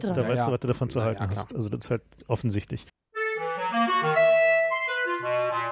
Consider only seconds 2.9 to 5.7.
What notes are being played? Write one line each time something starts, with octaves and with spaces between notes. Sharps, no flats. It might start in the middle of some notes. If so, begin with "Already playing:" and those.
A4
E3
F#3
A#3
F#4
D#3
E5
C6
B4
F4
B2
A#2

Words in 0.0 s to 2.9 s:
da, da weißt du, was du davon zu ja, halten ja, hast. Also das ist halt offensichtlich.